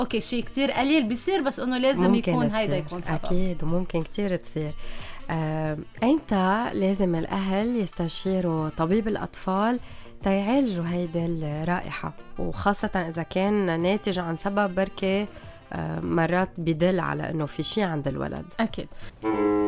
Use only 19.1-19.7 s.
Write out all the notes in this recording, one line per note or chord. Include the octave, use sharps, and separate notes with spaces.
A2
G#2